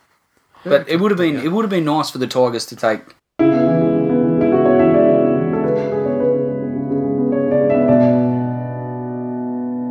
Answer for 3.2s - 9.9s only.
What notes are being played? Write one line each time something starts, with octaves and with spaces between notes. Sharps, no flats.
C#3 E4
B3
E3
G#3
C#3
B3
E3
G#3 E4
C#3 F#4
B3 C#5
E3 E5
G#3 D5
C#3
B3
E3
G#3 A4
C#3 B4
C#3
G#3 G#4
B3 C#5
C#3 B4
C#3
G#3
B3
C#3
C#3
G#3
B3
C#3 C#5
C#3 D5
G#3
B3 E5
B2 D5